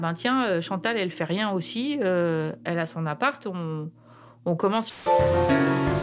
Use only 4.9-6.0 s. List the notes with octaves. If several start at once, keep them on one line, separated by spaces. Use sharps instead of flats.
F3 A4 B4 D5
F2 B2 D#3
D4 D#4 F4 F#4
C#3 C#4 E4 A#4
F#3 A3 B3
G1 D4 F4 E5